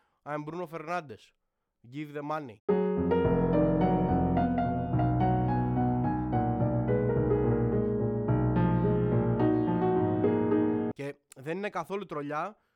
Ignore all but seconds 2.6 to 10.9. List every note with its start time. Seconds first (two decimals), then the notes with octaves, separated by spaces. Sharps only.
2.69 F#3 G#4
2.97 F2
3.11 A#4
3.25 F1
3.53 D#3 D5
3.81 F#3 F#5
4.09 F2 F#5
4.37 B3 F5
4.58 F5
4.65 B2
4.93 B1
4.99 F5
5.20 F#3 F#5
5.48 B3 G#5
5.76 B2 F#5
6.04 B1 G#5
6.33 A#2 F#5
6.60 B1 D5
6.88 G#3 B4
7.09 A#4
7.16 B1
7.30 G#4
7.44 A#2
7.51 A#4
7.72 G#3
8.00 A#2
8.28 B1
8.56 F3
8.84 G#3
9.12 A#2
9.39 D#4 F#4
9.67 F3
9.82 F#4
9.96 G#2
10.23 A#3 G#4
10.51 D#4 G#4